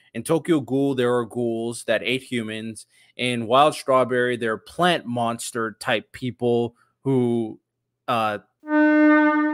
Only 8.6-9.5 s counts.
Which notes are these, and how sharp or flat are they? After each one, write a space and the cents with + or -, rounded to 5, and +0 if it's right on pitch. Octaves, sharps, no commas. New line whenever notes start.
D#4 -45